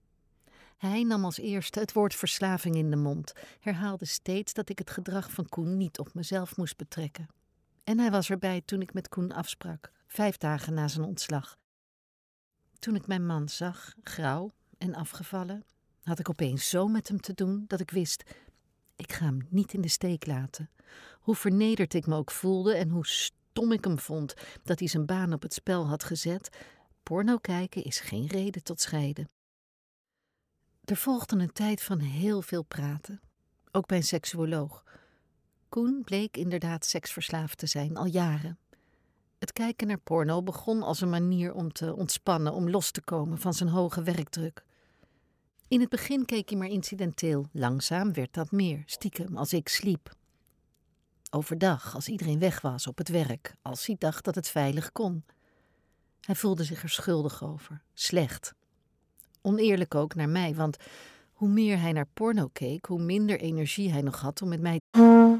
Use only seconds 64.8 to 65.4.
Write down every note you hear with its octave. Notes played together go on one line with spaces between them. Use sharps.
A#3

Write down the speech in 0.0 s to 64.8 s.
Hij nam als eerste het woord verslaving in de mond, herhaalde steeds dat ik het gedrag van Koen niet op mezelf moest betrekken. En hij was erbij toen ik met Koen afsprak, vijf dagen na zijn ontslag. Toen ik mijn man zag, grauw en afgevallen, had ik opeens zo met hem te doen dat ik wist: ik ga hem niet in de steek laten. Hoe vernederd ik me ook voelde en hoe stom ik hem vond dat hij zijn baan op het spel had gezet, porno kijken is geen reden tot scheiden. Er volgde een tijd van heel veel praten, ook bij een seksuoloog. Koen bleek inderdaad seksverslaafd te zijn, al jaren. Het kijken naar porno begon als een manier om te ontspannen, om los te komen van zijn hoge werkdruk. In het begin keek hij maar incidenteel, langzaam werd dat meer, stiekem, als ik sliep. Overdag, als iedereen weg was op het werk, als hij dacht dat het veilig kon. Hij voelde zich er schuldig over, slecht. Oneerlijk ook naar mij, want hoe meer hij naar porno keek, hoe minder energie hij nog had om met mij